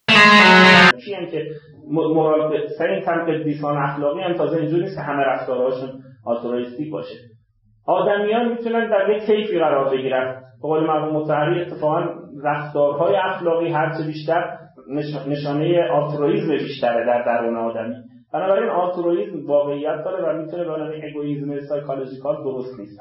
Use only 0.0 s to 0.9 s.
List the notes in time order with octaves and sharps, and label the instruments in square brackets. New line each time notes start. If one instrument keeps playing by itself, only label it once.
[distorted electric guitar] A3
G#3
F#3
F#3
F3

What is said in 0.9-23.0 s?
کی که مراد سنت هم قدیسان اخلاقی هم تازه اینجوری نیست که همه رفتارهاشون altruistic باشه. آدمیان می‌تونن در یک کیفی قرار بگیرن. به قول مرحوم مطهری اتفاقا رفتارهای اخلاقی هرچه بیشتر نشانه altruism بیشتره در درون آدمی. بنابراین altruism واقعیت داره و می‌تونه به عنوان egoism psychological درست نیست.